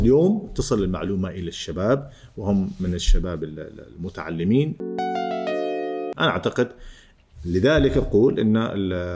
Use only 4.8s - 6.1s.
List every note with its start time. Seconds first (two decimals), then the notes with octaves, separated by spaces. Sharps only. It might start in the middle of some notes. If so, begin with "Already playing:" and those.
Already playing: F#3 A#3 C#4 F#4 A4
4.99 F#5
5.15 F5
5.31 E5
5.47 D4 F#4 A4 C5 D#5 F5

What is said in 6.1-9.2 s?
أنا أعتقد لذلك أقول أن